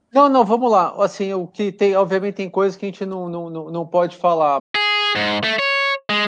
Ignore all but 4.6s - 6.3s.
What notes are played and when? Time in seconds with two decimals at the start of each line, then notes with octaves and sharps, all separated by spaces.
4.75 G#4
5.16 G#2
5.44 A3
5.59 C#5
6.10 G#3